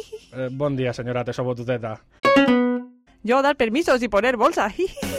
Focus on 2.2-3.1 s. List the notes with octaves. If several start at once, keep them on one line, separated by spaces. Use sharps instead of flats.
C#5
C#4
B3